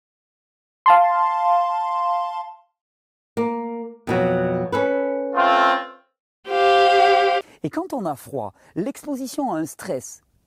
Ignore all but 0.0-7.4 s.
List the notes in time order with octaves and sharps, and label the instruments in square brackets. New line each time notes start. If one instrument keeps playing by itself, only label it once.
[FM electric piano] F5 A5 C6
[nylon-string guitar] A#3
F2 B2 F#3
C#4 A4 B4
[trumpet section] A3 C4 F4
[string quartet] G4 C5 F5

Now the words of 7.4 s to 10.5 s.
Et quand on a froid, l'exposition à un stress